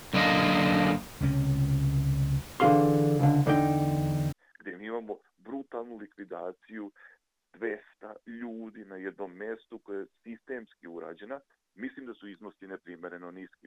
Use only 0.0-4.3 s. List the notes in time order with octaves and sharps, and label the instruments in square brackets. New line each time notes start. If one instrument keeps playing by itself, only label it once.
[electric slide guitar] F#2 D3 A#3 D#5
[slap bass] C#2 C3 C#4
[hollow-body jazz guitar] D3 E3 F4 G#4 F5 C6
C#2 D3
E2 D3 D#4 A4 G5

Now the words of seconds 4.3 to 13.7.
gde mi imamo brutalnu likvidaciju 200 ljudi na jednom mestu koje je sistemski urađena, Mislim da su iznosi neprimereno niski.